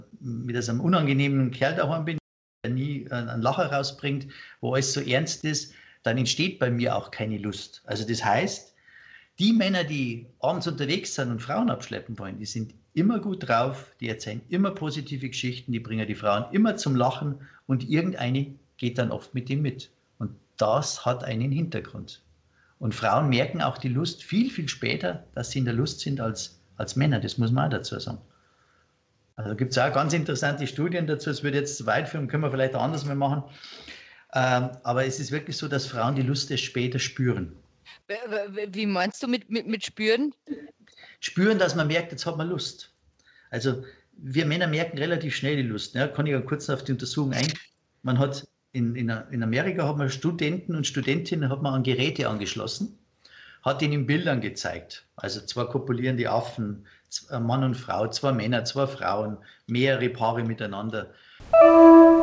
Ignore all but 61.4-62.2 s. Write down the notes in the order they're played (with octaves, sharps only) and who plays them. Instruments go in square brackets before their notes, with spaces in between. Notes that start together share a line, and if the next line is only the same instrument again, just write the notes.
[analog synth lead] E5
[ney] E4 [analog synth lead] D5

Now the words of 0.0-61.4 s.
mit so einem unangenehmen Kerl daheim bin, der nie einen Lacher rausbringt, wo alles so ernst ist, dann entsteht bei mir auch keine Lust. Also das heißt, die Männer, die abends unterwegs sind und Frauen abschleppen wollen, die sind immer gut drauf, die erzählen immer positive Geschichten, die bringen die Frauen immer zum Lachen und irgendeine geht dann oft mit dem mit. Und das hat einen Hintergrund. Und Frauen merken auch die Lust viel, viel später, dass sie in der Lust sind als, als Männer. Das muss man auch dazu sagen. Also gibt es auch ganz interessante Studien dazu. Es würde jetzt zu weit führen, können wir vielleicht anders mal machen. Ähm, aber es ist wirklich so, dass Frauen die Lust erst später spüren. Wie meinst du mit, mit, mit spüren? Spüren, dass man merkt, jetzt hat man Lust. Also wir Männer merken relativ schnell die Lust. Ja, kann ich ja kurz auf die Untersuchung eingehen. Man hat in, in, in Amerika hat man Studenten und Studentinnen hat man an Geräte angeschlossen hat ihnen Bildern gezeigt. Also zwei kopulierende Affen, Mann und Frau, zwei Männer, zwei Frauen, mehrere Paare miteinander.